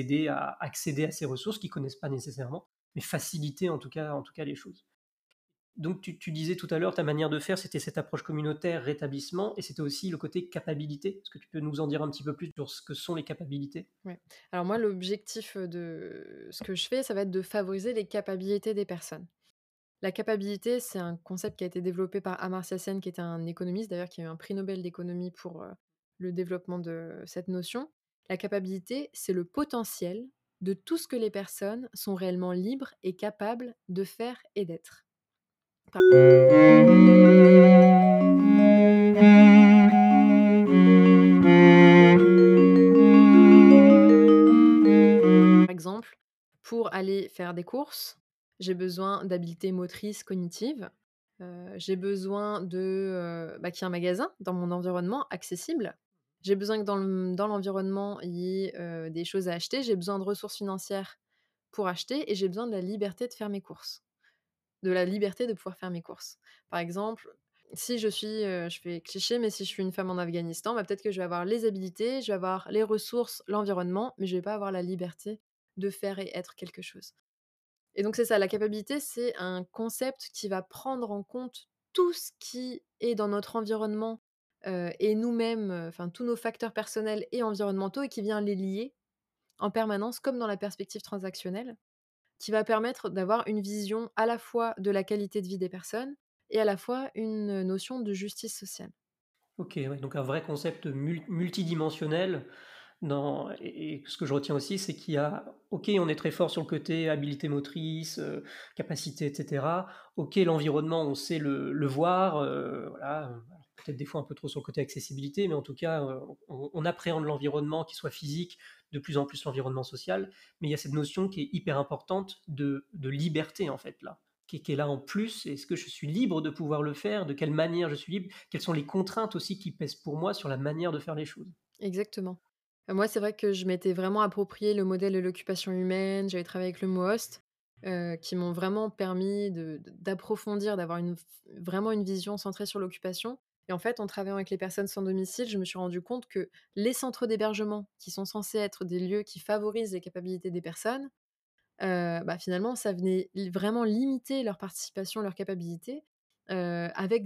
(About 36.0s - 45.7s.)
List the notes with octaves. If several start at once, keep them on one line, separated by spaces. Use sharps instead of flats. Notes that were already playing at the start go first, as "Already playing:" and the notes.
Already playing: F#4
C3 C5
C5
D#3 C5
A#3
F#3 D#4
C5
F#4
C5
F#5
F#5
D#5
C#4
G#3 C#4
D#5
G#4
G#4
G#3 D#5
C#4
F#5
F#5
G#3 F#5
C#4
D#5
G#4
F#3 C#4
A#4
C#4
C#4
F3 F4
C#4
F4
A#4
F#3 F4
A#4
C#4
A#4
G#3 C#4
C#4
F4
C#4
C#5
D#4
A#4
D#4
A#3 D#4
D#4
G#3 A#4
A#4
F#3 D#4
D#4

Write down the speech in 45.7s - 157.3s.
exemple, pour aller faire des courses, j'ai besoin d'habiletés motrices cognitives. Euh, j'ai besoin de euh, bah, qu'il y ait un magasin dans mon environnement accessible. J'ai besoin que dans l'environnement, il y ait euh, des choses à acheter. J'ai besoin de ressources financières pour acheter et j'ai besoin de la liberté de faire mes courses. De la liberté de pouvoir faire mes courses. Par exemple, si je suis, je fais cliché, mais si je suis une femme en Afghanistan, bah, peut-être que je vais avoir les habilités, je vais avoir les ressources, l'environnement, mais je vais pas avoir la liberté de faire et être quelque chose. Et donc c'est ça, la capacité, c'est un concept qui va prendre en compte tout ce qui est dans notre environnement et nous-mêmes, enfin tous nos facteurs personnels et environnementaux, et qui vient les lier en permanence, comme dans la perspective transactionnelle, qui va permettre d'avoir une vision à la fois de la qualité de vie des personnes et à la fois une notion de justice sociale. Ok, donc un vrai concept multidimensionnel. Et, ce que je retiens aussi, c'est qu'il y a, ok, on est très fort sur le côté habilité motrice, euh, capacité, etc. Ok, l'environnement, on sait le, voir, euh, voilà, peut-être des fois un peu trop sur le côté accessibilité, mais en tout cas, euh, on, appréhende l'environnement, qu'il soit physique, de plus en plus l'environnement social. Mais il y a cette notion qui est hyper importante de liberté, en fait, là qui est, là en plus Est-ce que je suis libre de pouvoir le faire? De quelle manière je suis libre? Quelles sont les contraintes aussi qui pèsent pour moi sur la manière de faire les choses? Exactement. Euh, moi, c'est vrai que je m'étais vraiment approprié le modèle de l'occupation humaine. J'avais travaillé avec le MOST, euh, qui m'ont vraiment permis d'approfondir, d'avoir vraiment une vision centrée sur l'occupation. Et en fait, en travaillant avec les personnes sans domicile, je me suis rendu compte que les centres d'hébergement, qui sont censés être des lieux qui favorisent les capacités des personnes, bah, finalement, ça venait vraiment limiter leur participation, leur capacité, euh, avec